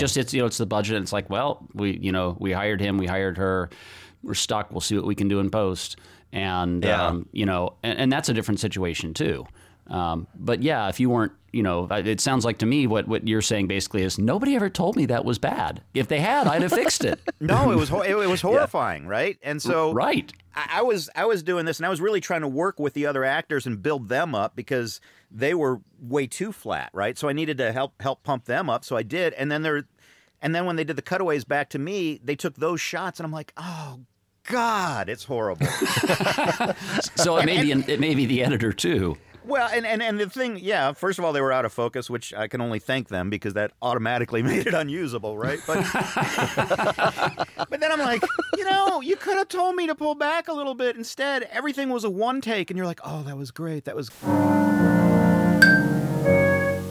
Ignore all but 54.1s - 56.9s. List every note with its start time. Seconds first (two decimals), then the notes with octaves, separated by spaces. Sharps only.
54.24 G#2 C#3 F#3 G#3 D4
54.76 A#1 F#2 A#2 F3
55.62 F#1 D#3 G6
56.24 F#2 C#5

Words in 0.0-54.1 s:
just it's you know it's the budget. And it's like, well, we you know we hired him, we hired her. We're stuck. We'll see what we can do in post. And Yeah. um, you know, and, and that's a different situation too. Um, but yeah, if you weren't, you know, it sounds like to me what, what you're saying basically is nobody ever told me that was bad. If they had, I'd have fixed it. no, it was it, was horrifying, right? And so right. I, I was I was doing this, and I was really trying to work with the other actors and build them up because they were way too flat, right? So I needed to help help pump them up. So I did, and then they're, and then when they did the cutaways back to me, they took those shots, and I'm like, oh God, it's horrible. So it may be it may be the editor too. Well, and, and and the thing, yeah, first of all, they were out of focus, which I can only thank them because that automatically made it unusable, right? But but then I'm like, you know, you could have told me to pull back a little bit. Instead, everything was a one take, and you're like, oh, that was great, that was